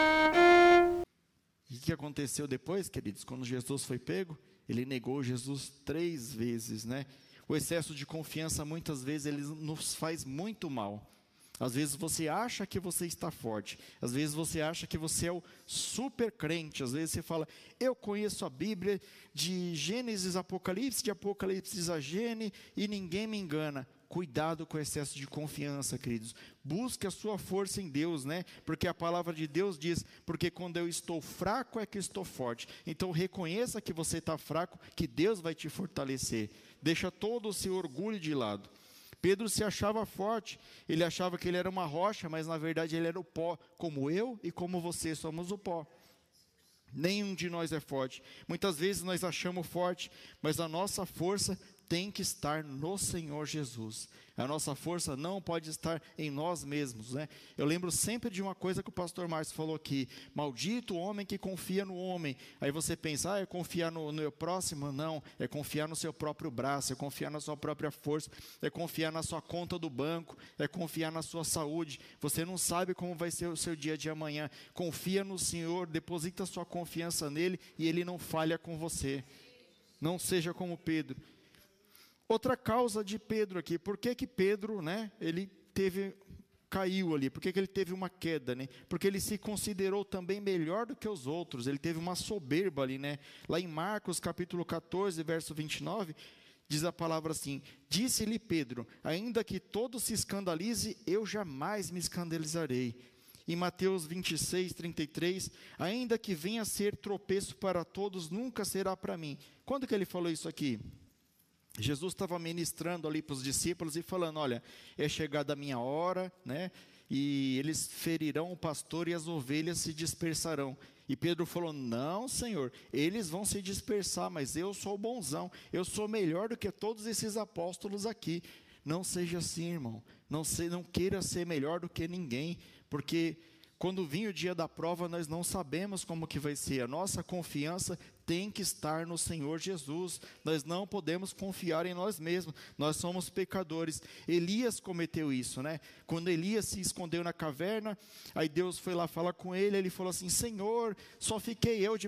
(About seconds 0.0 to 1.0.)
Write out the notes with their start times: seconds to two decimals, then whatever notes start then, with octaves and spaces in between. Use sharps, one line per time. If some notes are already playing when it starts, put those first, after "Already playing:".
Already playing: D#4
0.34 F4